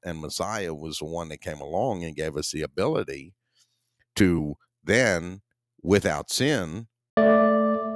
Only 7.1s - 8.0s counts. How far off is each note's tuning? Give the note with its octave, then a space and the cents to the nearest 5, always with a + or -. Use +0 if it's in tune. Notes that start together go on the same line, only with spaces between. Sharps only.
A3 +0 D5 +0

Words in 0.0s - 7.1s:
And Messiah was the one that came along and gave us the ability to then, without sin,